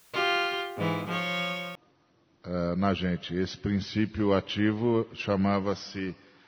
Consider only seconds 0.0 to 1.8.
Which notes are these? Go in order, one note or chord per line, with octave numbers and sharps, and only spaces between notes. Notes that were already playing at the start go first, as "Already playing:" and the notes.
F4 G4
G#2 E3
F3 C#5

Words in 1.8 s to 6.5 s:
uh, na gente. Esse princípio ativo chamava-se